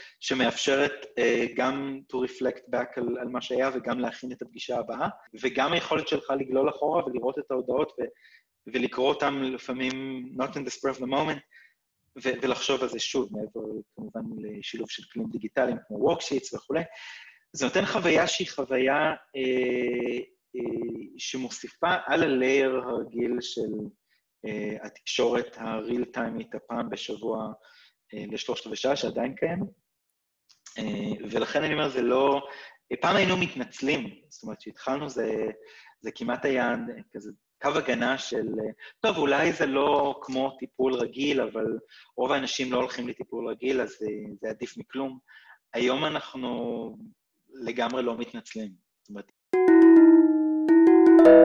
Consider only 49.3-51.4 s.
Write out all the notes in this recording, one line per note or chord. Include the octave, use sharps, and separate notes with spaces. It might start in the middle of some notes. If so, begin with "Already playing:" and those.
F#4
E4
E4
D#4
E4
F#4
E4
E5
B4 D#5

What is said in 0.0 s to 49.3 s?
שמאפשרת uh, גם to reflect back על, על מה שהיה וגם להכין את הפגישה הבאה, וגם היכולת שלך לגלול אחורה ולראות את ההודעות ו, ולקרוא אותן לפעמים not in the spur of the moment, ו- ולחשוב על זה שוב, מעבר כמובן לשילוב של כלים דיגיטליים כמו worksheets וכולי. זה נותן חוויה שהיא חוויה אה, אה, שמוסיפה על הלייר הרגיל של... uh, התקשורת הריל טיימית הפעם בשבוע uh, לשלושת רבעי שעה, שעדיין קיימת. Uh, ולכן אני אומר, זה לא... פעם היינו מתנצלים, זאת אומרת, כשהתחלנו זה, זה כמעט היה כזה קו הגנה של, טוב, אולי זה לא כמו טיפול רגיל, אבל רוב האנשים לא הולכים לטיפול רגיל, אז זה, זה עדיף מכלום. היום אנחנו לגמרי לא מתנצלים. זאת אומרת,